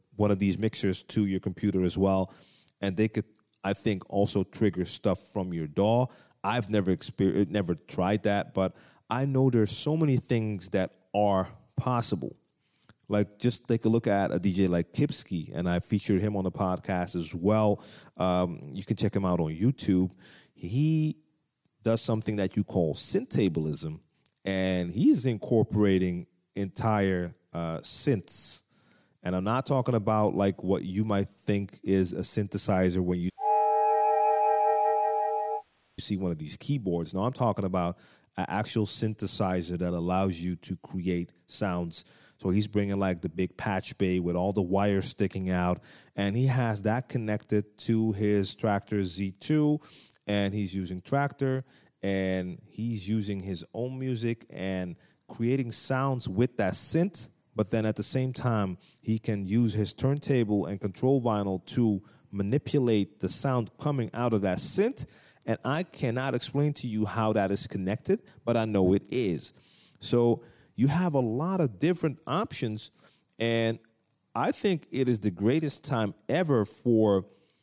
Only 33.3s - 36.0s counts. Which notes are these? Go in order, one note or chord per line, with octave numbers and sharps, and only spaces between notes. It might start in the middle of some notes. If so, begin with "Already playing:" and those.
A4 D#5 G5 G#5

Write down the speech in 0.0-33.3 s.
one of these mixers to your computer as well, and they could, I think, also trigger stuff from your DAW. I've never experienced, never tried that, but I know there's so many things that are possible. Like just take a look at a DJ like Kypski, and I featured him on the podcast as well. Um, you can check him out on YouTube. He does something that you call synthtablism, and he's incorporating entire uh, synths. And I'm not talking about like what you might think is a synthesizer when you